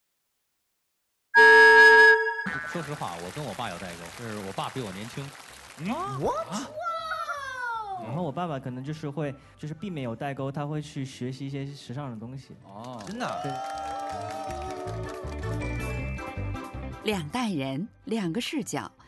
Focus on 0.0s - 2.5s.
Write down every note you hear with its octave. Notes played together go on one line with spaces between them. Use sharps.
A4 A#5 G#6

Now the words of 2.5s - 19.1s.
说实话，我跟我爸有代沟，就是我爸比我年轻。我然后我爸爸可能就是会，就是避免有代沟，他会去学习一些时尚的东西。哦，真的。对。两代人，两个视角，